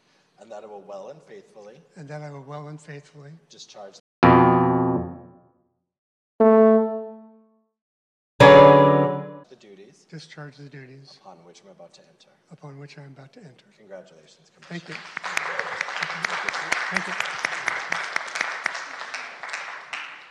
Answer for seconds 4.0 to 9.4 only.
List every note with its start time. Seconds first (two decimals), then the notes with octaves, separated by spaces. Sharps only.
4.23 F2 B2
6.41 A3
8.40 D3 F#3 C#4 G#4 B4 D5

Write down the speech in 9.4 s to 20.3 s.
the duties discharge the duties upon which I'm about to enter. upon which I am about to enter. Congratulations, Commissioner. Thank you. Thank you.